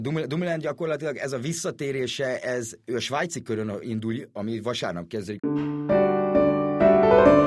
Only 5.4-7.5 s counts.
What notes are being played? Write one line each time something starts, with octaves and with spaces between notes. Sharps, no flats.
D3
G3 D4 F#4 D5
D3 D5
G3 D4 F#4 E5
A4
B4
C5
D3 D5